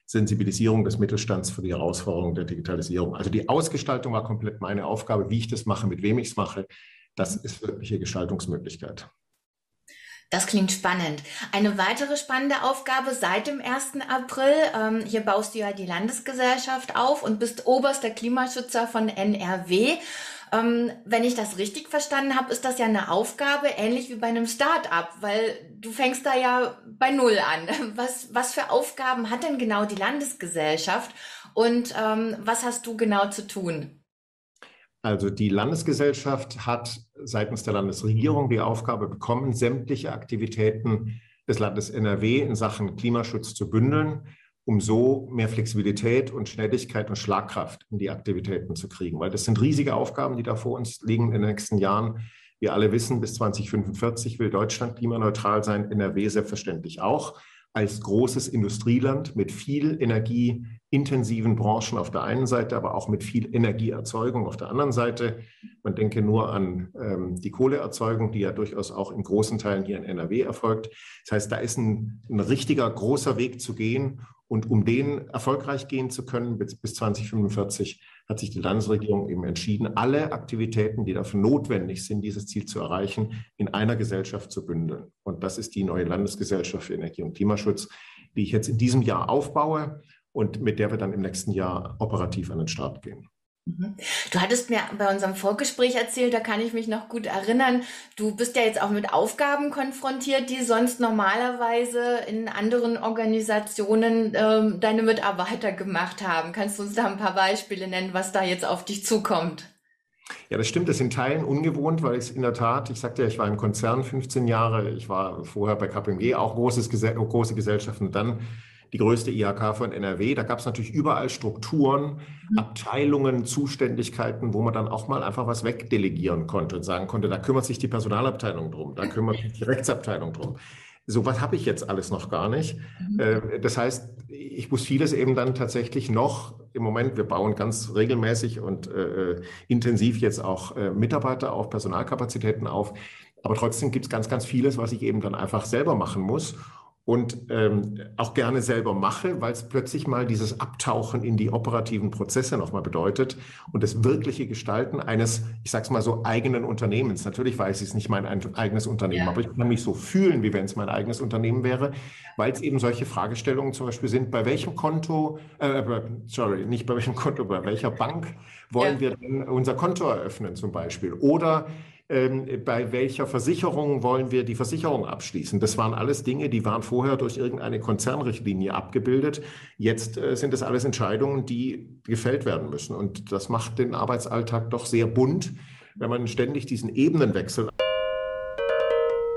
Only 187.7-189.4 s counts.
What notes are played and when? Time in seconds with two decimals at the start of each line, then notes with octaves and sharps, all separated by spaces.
187.79 C5 D#5
188.58 A#4 C#5
188.69 C5 D#5
188.80 C5
188.90 A#4
189.10 A#4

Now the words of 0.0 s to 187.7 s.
Sensibilisierung des Mittelstands für die Herausforderungen der Digitalisierung. Also die Ausgestaltung war komplett meine Aufgabe, wie ich das mache, mit wem ich es mache. Das ist wirkliche Gestaltungsmöglichkeit. Das klingt spannend. Eine weitere spannende Aufgabe seit dem 1. April, ähm, hier baust du ja die Landesgesellschaft auf und bist oberster Klimaschützer von NRW. Ähm, wenn ich das richtig verstanden habe, ist das ja eine Aufgabe ähnlich wie bei einem Start-up, weil du fängst da ja bei Null an. Was, was für Aufgaben hat denn genau die Landesgesellschaft und ähm, was hast du genau zu tun? Also die Landesgesellschaft hat seitens der Landesregierung die Aufgabe bekommen, sämtliche Aktivitäten des Landes NRW in Sachen Klimaschutz zu bündeln, um so mehr Flexibilität und Schnelligkeit und Schlagkraft in die Aktivitäten zu kriegen. Weil das sind riesige Aufgaben, die da vor uns liegen in den nächsten Jahren. Wir alle wissen, bis 2045 will Deutschland klimaneutral sein, NRW selbstverständlich auch als großes Industrieland mit viel energieintensiven Branchen auf der einen Seite, aber auch mit viel Energieerzeugung auf der anderen Seite. Man denke nur an ähm, die Kohleerzeugung, die ja durchaus auch in großen Teilen hier in NRW erfolgt. Das heißt, da ist ein, ein richtiger großer Weg zu gehen. Und um den erfolgreich gehen zu können bis, bis 2045, hat sich die Landesregierung eben entschieden, alle Aktivitäten, die dafür notwendig sind, dieses Ziel zu erreichen, in einer Gesellschaft zu bündeln. Und das ist die neue Landesgesellschaft für Energie und Klimaschutz, die ich jetzt in diesem Jahr aufbaue und mit der wir dann im nächsten Jahr operativ an den Start gehen. Mhm. Du hattest mir bei unserem Vorgespräch erzählt, da kann ich mich noch gut erinnern, du bist ja jetzt auch mit Aufgaben konfrontiert, die sonst normalerweise in anderen Organisationen ähm, deine Mitarbeiter gemacht haben. Kannst du uns da ein paar Beispiele nennen, was da jetzt auf dich zukommt? Ja, das stimmt. Das ist in Teilen ungewohnt, weil ich in der Tat, ich sagte ja, ich war im Konzern 15 Jahre, ich war vorher bei KPMG, auch großes, große Gesellschaften. Dann die größte IHK von NRW. Da gab es natürlich überall Strukturen, mhm. Abteilungen, Zuständigkeiten, wo man dann auch mal einfach was wegdelegieren konnte und sagen konnte, da kümmert sich die Personalabteilung drum, da kümmert sich die Rechtsabteilung drum. So was habe ich jetzt alles noch gar nicht. Mhm. Äh, das heißt, ich muss vieles eben dann tatsächlich noch im Moment, wir bauen ganz regelmäßig und äh, intensiv jetzt auch äh, Mitarbeiter auf, Personalkapazitäten auf. Aber trotzdem gibt es ganz, ganz vieles, was ich eben dann einfach selber machen muss und ähm, auch gerne selber mache, weil es plötzlich mal dieses Abtauchen in die operativen Prozesse nochmal bedeutet und das wirkliche Gestalten eines, ich sag's mal so, eigenen Unternehmens. Natürlich weiß ich es nicht mein eigenes Unternehmen, ja. aber ich kann mich so fühlen, wie wenn es mein eigenes Unternehmen wäre, weil es eben solche Fragestellungen zum Beispiel sind, bei welchem Konto, äh, sorry, nicht bei welchem Konto, bei welcher Bank wollen ja. wir denn unser Konto eröffnen zum Beispiel? Oder ähm, bei welcher Versicherung wollen wir die Versicherung abschließen. Das waren alles Dinge, die waren vorher durch irgendeine Konzernrichtlinie abgebildet. Jetzt äh, sind das alles Entscheidungen, die gefällt werden müssen. Und das macht den Arbeitsalltag doch sehr bunt, wenn man ständig diesen Ebenenwechsel